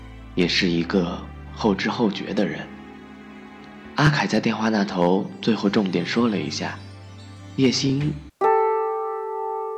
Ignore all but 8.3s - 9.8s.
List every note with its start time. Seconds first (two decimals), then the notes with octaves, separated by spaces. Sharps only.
8.41 G4 A4